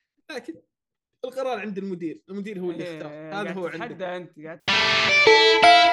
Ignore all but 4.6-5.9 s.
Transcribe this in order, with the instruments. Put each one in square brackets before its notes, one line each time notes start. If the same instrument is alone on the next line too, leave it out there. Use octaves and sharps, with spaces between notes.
[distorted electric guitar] G3 A3
D5
[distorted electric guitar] E4 [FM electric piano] A4
[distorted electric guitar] E4 [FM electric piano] F5